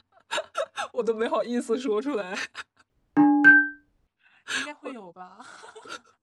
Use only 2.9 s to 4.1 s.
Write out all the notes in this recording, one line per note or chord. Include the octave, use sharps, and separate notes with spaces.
D4
G6